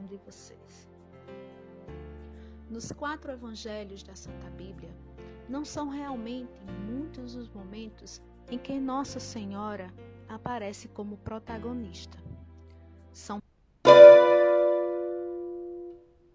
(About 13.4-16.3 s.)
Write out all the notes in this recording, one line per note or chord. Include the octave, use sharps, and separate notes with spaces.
F4 B4 D5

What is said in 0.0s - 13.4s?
de vocês. Nos quatro evangelhos da Santa Bíblia, não são realmente muitos os momentos em que Nossa Senhora aparece como protagonista. São